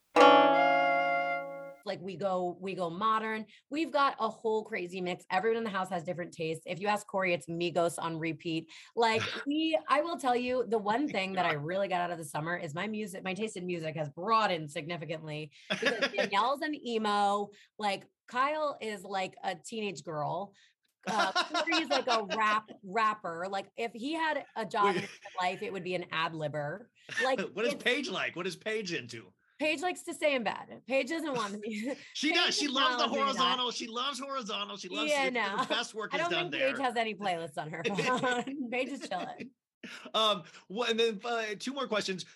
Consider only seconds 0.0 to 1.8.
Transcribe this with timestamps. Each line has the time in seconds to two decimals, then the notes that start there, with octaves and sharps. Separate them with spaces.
0.16 E3 C#4 D4
0.56 F5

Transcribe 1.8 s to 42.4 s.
Like we go we go modern. We've got a whole crazy mix. Everyone in the house has different tastes. If you ask Kory, it's Migos on repeat. Like we, I will tell you, the one thing that I really got out of the summer is my music. My taste in music has broadened significantly because Danielle's an emo. Like Kyle is like a teenage girl uh, Kory's like a rap rapper. Like if he had a job in life, it would be an ad libber. Like what is Paige like? What is Paige into? Paige likes to stay in bed. Paige doesn't want to be. she Paige does. She loves the horizontal. She loves horizontal. She loves yeah, no. the best work I don't think Paige has any playlists on her phone. Paige is chilling um well, and then uh, two more questions.